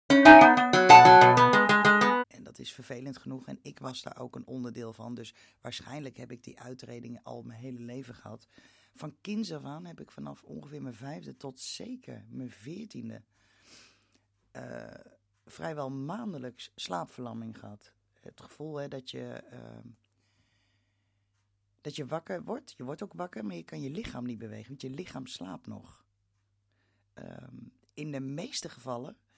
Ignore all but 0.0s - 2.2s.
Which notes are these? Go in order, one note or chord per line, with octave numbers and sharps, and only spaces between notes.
C#4
D#4 E5 G#5
B3
B3
F#3
B2 F#5 A5
F#3
B2
B3
G#3
G#3
G#3
B3